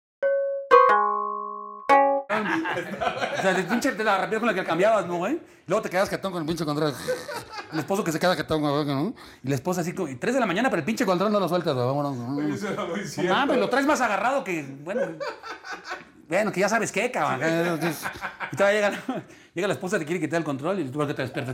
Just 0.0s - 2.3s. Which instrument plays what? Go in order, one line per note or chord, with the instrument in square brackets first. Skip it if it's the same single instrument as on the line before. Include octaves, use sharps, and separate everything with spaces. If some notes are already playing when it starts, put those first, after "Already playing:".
[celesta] C#5
[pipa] B4 C5 [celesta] C6 C#6 D#6
[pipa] G#3
C#4 G4